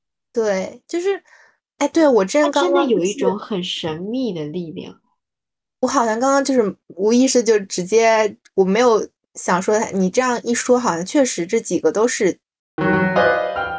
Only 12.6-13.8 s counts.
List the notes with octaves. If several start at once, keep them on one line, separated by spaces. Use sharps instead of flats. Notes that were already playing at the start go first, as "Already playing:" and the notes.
D#3 F#3
F#3
B4 C5 D5 D#5 F5 G#5
G5 F6